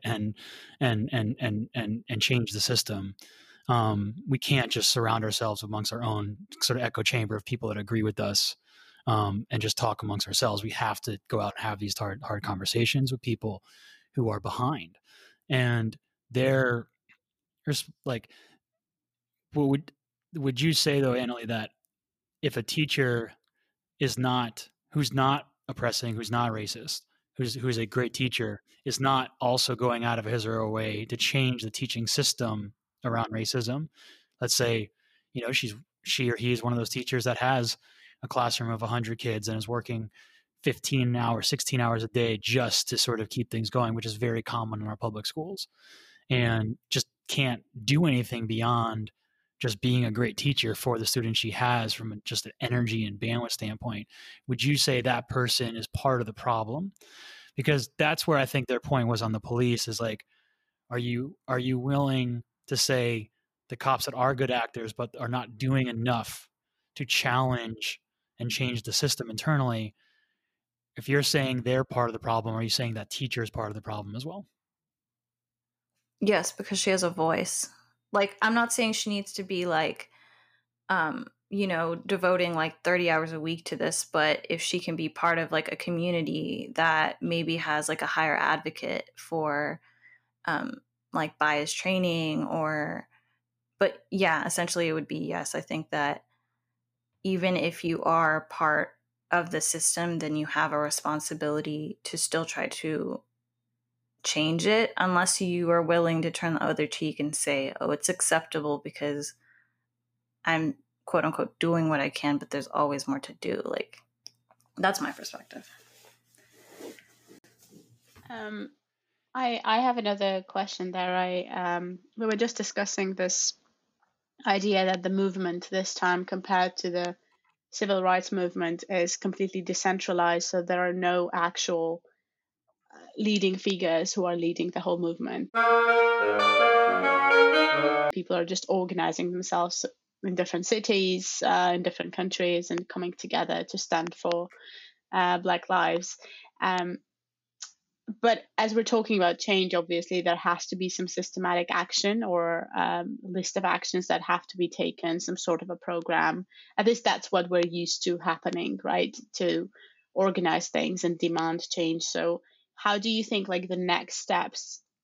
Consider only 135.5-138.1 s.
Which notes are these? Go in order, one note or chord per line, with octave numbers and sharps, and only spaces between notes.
A#3
A#4
G#2
D5
A#3
F#2
C#4
A#4
D#4
D3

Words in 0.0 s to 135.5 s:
And and and and and and change the system. Um, we can't just surround ourselves amongst our own sort of echo chamber of people that agree with us um, and just talk amongst ourselves. We have to go out and have these hard hard conversations with people who are behind, and they're there's like what would would you say though, Annalie, that if a teacher is not who's not oppressing, who's not racist, who's who's a great teacher is not also going out of his or her way to change the teaching system around racism. Let's say, you know, she's she or he is one of those teachers that has a classroom of 100 kids and is working 15 hours, 16 hours a day just to sort of keep things going, which is very common in our public schools. And just can't do anything beyond just being a great teacher for the students she has from just an energy and bandwidth standpoint. Would you say that person is part of the problem? Because that's where I think their point was on the police is like, are you are you willing to say the cops that are good actors but are not doing enough to challenge and change the system internally? If you're saying they're part of the problem, are you saying that teacher is part of the problem as well? Yes, because she has a voice. Like I'm not saying she needs to be like um you know devoting like 30 hours a week to this but if she can be part of like a community that maybe has like a higher advocate for um like bias training or but yeah essentially it would be yes. I think that even if you are part of the system then you have a responsibility to still try to change it unless you are willing to turn the other cheek and say, oh, it's acceptable because I'm quote unquote doing what I can, but there's always more to do. Like, that's my perspective. Um, I I have another question there. I um, we were just discussing this idea that the movement this time compared to the civil rights movement is completely decentralized, so there are no actual leading figures who are leading the whole movement.